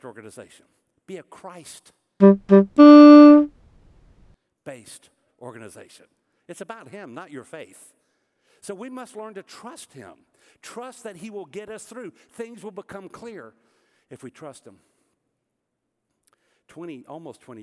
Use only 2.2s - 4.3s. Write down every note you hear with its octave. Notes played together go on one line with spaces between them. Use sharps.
G3
G3
D4